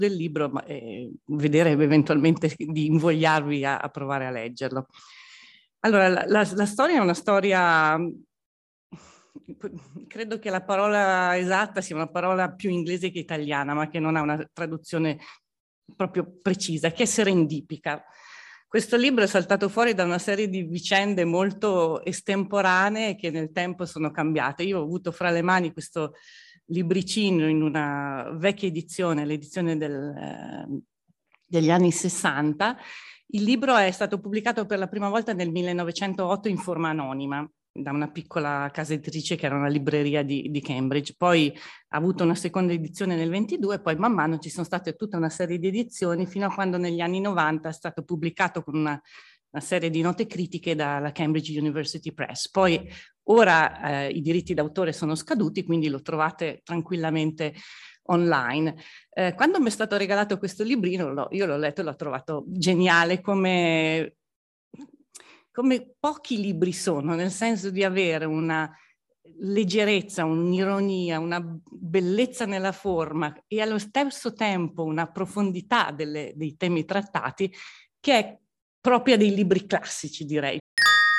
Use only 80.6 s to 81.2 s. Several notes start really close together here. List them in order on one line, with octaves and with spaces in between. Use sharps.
A#6 G#6 D#6